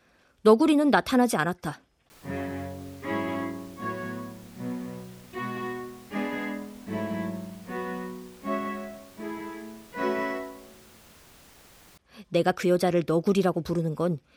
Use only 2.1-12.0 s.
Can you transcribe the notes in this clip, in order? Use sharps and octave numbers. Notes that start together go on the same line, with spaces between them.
F#2 C#3 F#3
G#2 F#3 C#4 E4 G#4
A2 F#3 B3 F#4 C#5
B2 F#3 B3
B2 G#3 B3 F#4
G#3 B3 D4 G#4
G#2 F#3 A3 E4
F#3 B3 F#4
G#3 C#4 F#4 C#5 E5
A3 E4 G#4
A3 C#4 F#4 B4 E5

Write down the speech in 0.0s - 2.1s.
너구리는 나타나지 않았다.